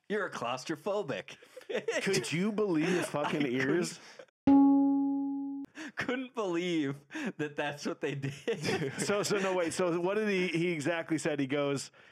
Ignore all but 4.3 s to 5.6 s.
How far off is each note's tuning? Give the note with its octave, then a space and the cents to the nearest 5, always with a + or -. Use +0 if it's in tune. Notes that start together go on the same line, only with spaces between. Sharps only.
C#4 +0